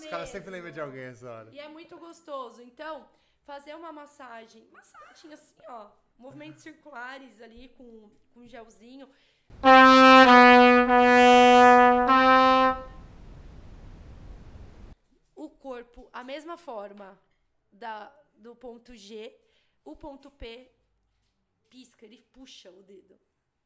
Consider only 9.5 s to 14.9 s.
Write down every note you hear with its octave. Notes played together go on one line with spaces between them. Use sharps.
C4
B3
B3
C4